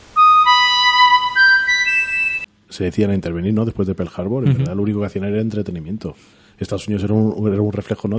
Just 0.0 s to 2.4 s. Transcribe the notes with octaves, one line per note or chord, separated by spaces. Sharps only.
D#6
B5
G6
B6
E7